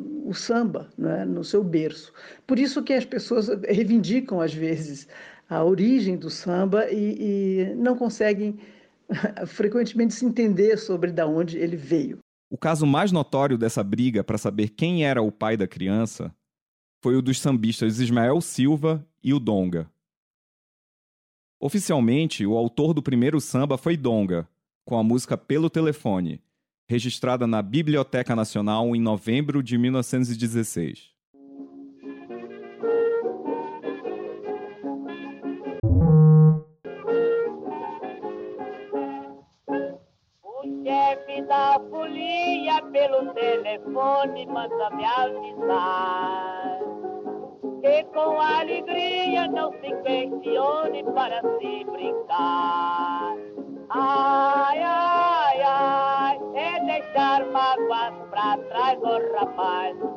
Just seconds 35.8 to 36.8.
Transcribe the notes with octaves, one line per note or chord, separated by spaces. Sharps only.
A2
F2
F#2
E3
D#3